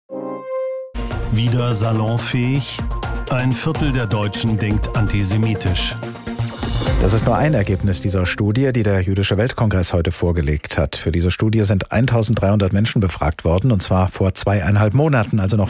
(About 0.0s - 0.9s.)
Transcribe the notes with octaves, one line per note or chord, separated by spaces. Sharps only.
C#3 G3 C4 D#4 C5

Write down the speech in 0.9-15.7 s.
Wieder salonfähig? Ein Viertel der Deutschen denkt antisemitisch. Das ist nur ein Ergebnis dieser Studie, die der Jüdische Weltkongress heute vorgelegt hat. Für diese Studie sind 1300 Menschen befragt worden, und zwar vor zweieinhalb Monaten, also noch